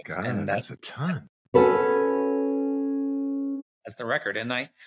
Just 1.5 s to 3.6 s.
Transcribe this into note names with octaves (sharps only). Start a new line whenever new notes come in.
C#4 F#4 A4 B4 C#5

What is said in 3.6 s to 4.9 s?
That's the record. And I,